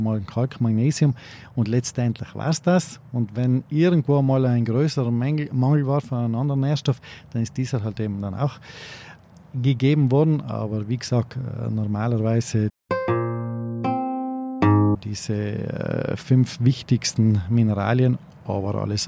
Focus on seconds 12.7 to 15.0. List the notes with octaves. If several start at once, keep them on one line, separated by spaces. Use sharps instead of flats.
C5
A#2
C4
G#2